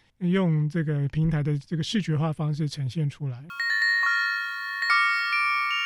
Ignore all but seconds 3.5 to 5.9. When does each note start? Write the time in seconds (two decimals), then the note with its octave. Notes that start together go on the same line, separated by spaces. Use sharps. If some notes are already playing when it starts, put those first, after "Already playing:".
Already playing: C#6 F6
3.60 A#6
3.70 A6
3.82 A#6
4.03 C#6 F6
4.82 A#6
4.90 D6 F6 C#7
5.33 D7
5.71 F7